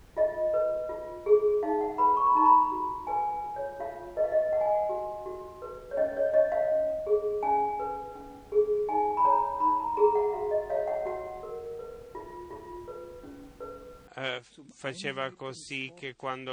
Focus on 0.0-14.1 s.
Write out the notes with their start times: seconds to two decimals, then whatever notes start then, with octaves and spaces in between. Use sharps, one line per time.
0.17 F4 D#5
0.54 B4
0.89 F4
1.26 G#4
1.63 D#4 F5
1.81 F#5
1.98 B4 B5
2.17 C#6
2.27 B5
2.35 D#4 A#5
2.46 B5
2.72 F#4
3.07 B4 G#5
3.44 F4
3.56 C#5
3.80 F4 F5
4.17 B4 D#5
4.24 F5
4.32 D#5
4.53 B4 F#5
4.61 G#5
4.68 F#5
4.89 F#4
5.26 F#4
5.62 B4
5.91 C#5
5.97 C#4 D#5
6.17 C#5
6.34 C#5 D#5
6.52 F5
6.71 C#4
7.07 G#4
7.43 C#4 G#5
7.80 B4
8.15 C#4
8.52 G#4
8.88 D#4 G#5
9.17 B5
9.25 C#5 A#5
9.60 D#4 B5
9.79 A#5
9.97 G#4 A#5
10.15 F#5
10.33 F#4 F5
10.51 D#5
10.70 C#5 F5
10.88 F#5
11.06 F#4 F#5
11.43 A#4
11.79 B4
12.15 F4
12.51 F4
12.88 B4
13.24 C#4
13.60 B4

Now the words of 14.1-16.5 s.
eh, faceva così che quando